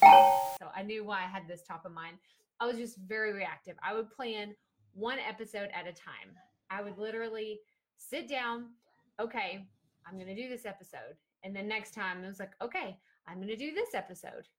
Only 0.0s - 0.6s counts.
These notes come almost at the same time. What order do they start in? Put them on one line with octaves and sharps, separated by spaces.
G5 A#5 A5 C#5